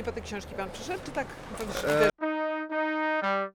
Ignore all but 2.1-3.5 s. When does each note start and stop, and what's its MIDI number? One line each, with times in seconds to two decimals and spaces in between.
2.20 2.62 63
2.70 3.20 63
3.21 3.43 55